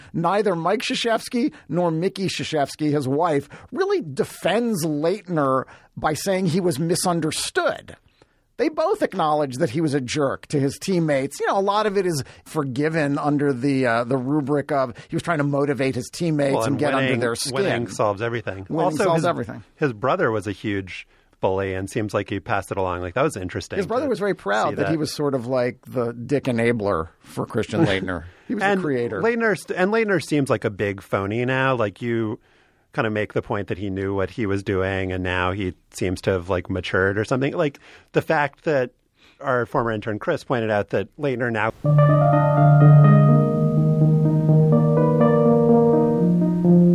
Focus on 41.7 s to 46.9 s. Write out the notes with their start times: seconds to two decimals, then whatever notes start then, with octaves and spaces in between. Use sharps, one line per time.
41.84 D3 D5
41.98 D5
42.09 D4 D#5
42.21 F5
42.33 D4 D#5
42.57 D3 F5
42.80 D3 D#5
43.04 G#3 D#5
43.29 A#3
43.54 D#3
43.77 D#3
44.01 D#3
44.25 D#4
44.49 D#3
44.72 A#3 D5
44.97 D#4 B4
45.20 A#3 D5
45.45 A#3
45.69 A#3
45.93 D#4
46.18 F3
46.41 D#4
46.65 F3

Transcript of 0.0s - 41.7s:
neither Mike Krzyzewski nor Mickey Krzyzewski, his wife, really defends Laettner by saying he was misunderstood they both acknowledge that he was a jerk to his teammates. You know, a lot of it is forgiven under the uh, the rubric of he was trying to motivate his teammates Well, and, get winning, under their skin. Winning solves everything. Winning also, solves his, everything. His brother was a huge bully, and seems like he passed it along. Like that was interesting. his brother was very proud that. he was sort of like the dick enabler for Christian Laettner. He was and the creator. Laettner and Laettner seems like a big phony now. Like you kind of make the point that he knew what he was doing, and now he seems to have like matured or something. Like the fact that our former intern Chris pointed out that Laettner now